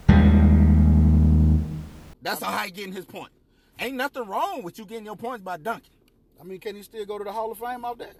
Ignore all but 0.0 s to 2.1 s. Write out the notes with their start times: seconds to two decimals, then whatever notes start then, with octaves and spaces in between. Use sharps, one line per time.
0.08 D#2 G3 G#3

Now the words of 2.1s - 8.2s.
That's how he getting his point. Ain't nothing wrong with you getting your points by dunking. I mean, can he still go to the Hall of Fame out there?